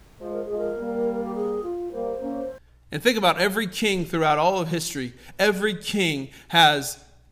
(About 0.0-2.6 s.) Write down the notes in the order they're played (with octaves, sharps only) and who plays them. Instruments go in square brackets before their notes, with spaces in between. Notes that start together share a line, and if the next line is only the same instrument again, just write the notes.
[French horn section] F3 G#3 [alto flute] C5
[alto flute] A#4
[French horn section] F3 G#3 [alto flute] G#4
[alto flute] A#4
[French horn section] G3 A#3
[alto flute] G4
G#4
F4
[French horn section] G3 A#3 [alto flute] C5
[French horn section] A#3 C#4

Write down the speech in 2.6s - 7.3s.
And think about every king throughout all of history. Every king has